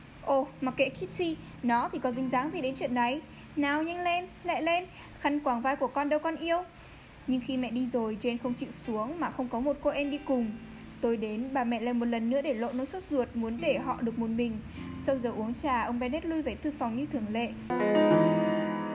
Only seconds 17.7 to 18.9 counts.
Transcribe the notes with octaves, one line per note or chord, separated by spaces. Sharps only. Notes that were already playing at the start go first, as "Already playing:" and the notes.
Already playing: F3 B3
G#3
D#4
E3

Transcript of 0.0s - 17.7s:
Ồ, mặc kệ Kitty, nó thì có dính dáng gì đến chuyện đấy. Nào nhanh lên, lại lên, khăn quàng vai của con đâu con yêu. Nhưng khi mẹ đi rồi, Jane không chịu xuống mà không có một cô em đi cùng. Tôi đến, bà mẹ lại một lần nữa để lộ nỗi sốt ruột muốn để họ được một mình. Sau giờ uống trà, ông Bennett lui về thư phòng như thường lệ.